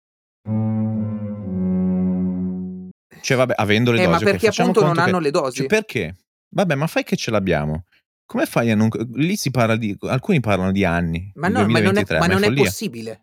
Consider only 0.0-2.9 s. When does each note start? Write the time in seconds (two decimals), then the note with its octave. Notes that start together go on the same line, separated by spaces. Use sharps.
0.47 A2
0.93 G#2
1.40 F#2